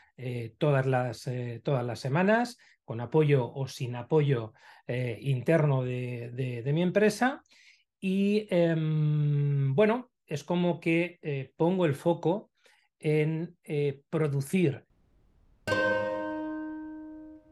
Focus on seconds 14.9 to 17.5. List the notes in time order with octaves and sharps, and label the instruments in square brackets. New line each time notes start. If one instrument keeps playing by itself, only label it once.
[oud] D#4 C5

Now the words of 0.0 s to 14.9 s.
eh, todas, las, eh, todas las semanas, con apoyo o sin apoyo eh, interno de, de, de, mi empresa. Y em, bueno, es como que pongo el foco en producir,